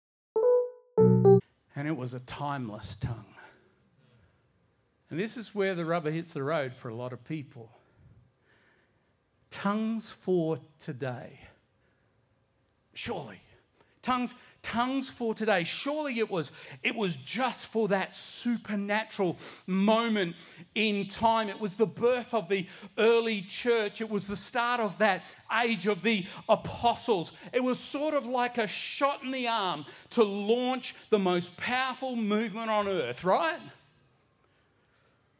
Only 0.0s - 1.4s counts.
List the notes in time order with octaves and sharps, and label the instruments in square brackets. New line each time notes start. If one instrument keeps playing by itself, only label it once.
[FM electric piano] A4
B4
B2 F#3 A4
G4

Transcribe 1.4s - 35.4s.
and it was a timeless tongue. And this is where the rubber hits the road for a lot of people. Tongues for today. Surely tongues tongues for today. Surely it was it was just for that supernatural moment in time. It was the birth of the early church. It was the start of that age of the apostles. It was sort of like a shot in the arm to launch the most powerful movement on earth right?